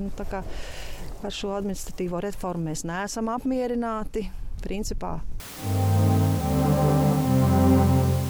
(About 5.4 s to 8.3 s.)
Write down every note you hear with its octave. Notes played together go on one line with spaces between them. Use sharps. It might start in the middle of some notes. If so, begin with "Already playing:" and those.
G2 D#3 A3 C4
D#2 D3 G3 C4
F2 C3 G3 C4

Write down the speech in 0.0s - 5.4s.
Nu, ar šo administratīvo reformu mēs neesam apmierināti. Principā